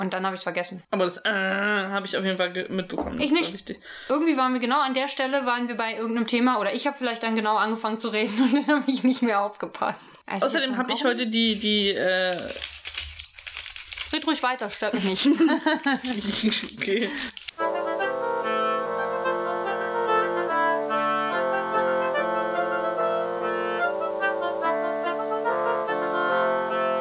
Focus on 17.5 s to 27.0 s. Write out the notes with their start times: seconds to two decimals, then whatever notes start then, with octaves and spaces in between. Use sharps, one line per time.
17.59 A2 G3 E4
17.73 F4
17.86 E4
18.00 C3 E3 A3 G4
18.21 A#4
18.41 C3 E3 A3
18.83 A#2 F3 A3
18.97 G5
19.11 C5
19.24 A#2 F3 A3 C5
19.45 F4
19.66 A#2 F3 A3 G4
19.79 G4
19.95 A#4
20.07 A#2 F3 A3 A4
20.21 G4
20.35 F4
20.48 D3 A3 E4
20.90 D3 A3
21.31 C3 F3 A3 F4
21.52 G4
21.73 C3 F3 A3 A4
21.86 F5
22.00 C5
22.14 A2 F3 A3 D5
22.35 E5
22.55 A2 F3 A3 F5
22.69 F5
22.83 E5
22.96 A#2 F3 A3 E5
23.39 A#2 F3 A3
23.80 A2 F5
23.83 G3
24.00 E5
24.21 A2 G3 G4
24.42 F4
24.62 D3 A3 E4
24.83 F4
25.03 D3 A3 F4
25.17 A4
25.31 A4
25.45 D3 F3 A3 A#4
25.66 A#4
25.86 D3 F3 A3 A4
26.00 F4
26.14 F4
26.28 C3 F3 A3
26.69 C3 F3 A3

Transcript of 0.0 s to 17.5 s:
und dann habe ich es vergessen. Aber das äh, habe ich auf jeden Fall mitbekommen. Das Ich war nicht. wichtig. Irgendwie waren wir genau an der Stelle, waren wir bei irgendeinem Thema oder ich habe vielleicht dann genau angefangen zu reden und dann habe ich nicht mehr aufgepasst. Also Außerdem habe ich heute die, die, äh, Red ruhig weiter, stört mich nicht. okay,